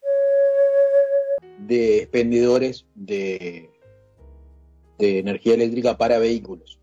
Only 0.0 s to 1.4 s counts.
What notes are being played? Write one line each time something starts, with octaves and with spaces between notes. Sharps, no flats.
C#5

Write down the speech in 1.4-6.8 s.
de expendedores de, de energía eléctrica para vehículos.